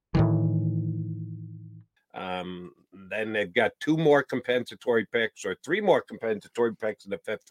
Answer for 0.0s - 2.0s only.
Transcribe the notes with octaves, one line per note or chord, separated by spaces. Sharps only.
A2 D#3 E3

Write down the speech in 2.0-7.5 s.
Um, then they've got two more compensatory picks or three more compensatory picks in the fifth